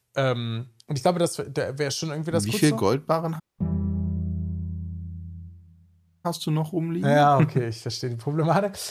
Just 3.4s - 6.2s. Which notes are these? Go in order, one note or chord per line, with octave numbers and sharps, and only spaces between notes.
F2 E3 G3